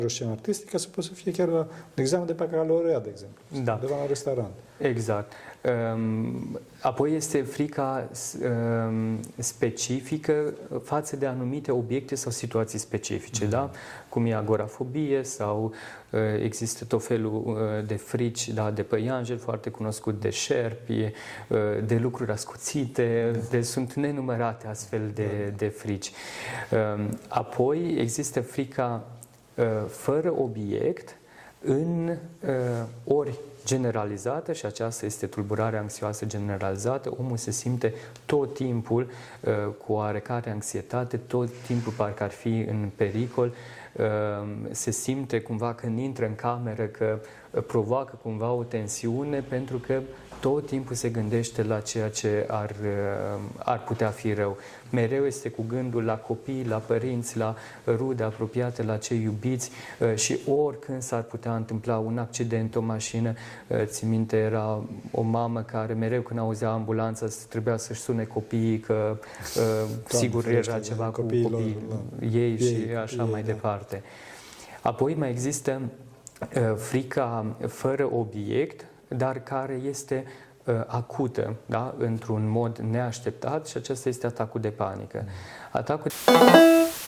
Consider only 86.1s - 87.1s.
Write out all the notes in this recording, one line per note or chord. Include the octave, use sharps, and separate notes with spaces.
B3
E3
B3
F3
E4